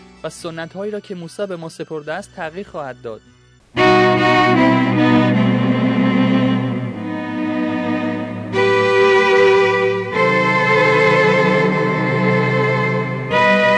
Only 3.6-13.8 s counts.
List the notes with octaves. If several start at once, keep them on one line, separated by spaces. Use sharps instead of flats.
B2 G3 D#4 F#4
D#4 F#4
C4 E4
B3 D#4
A3 C4
A2 F#3 B3 D#4
G4 B4
C3 D#3 F#3 A4 C5
A4 C5
B2 G3 B4 D#5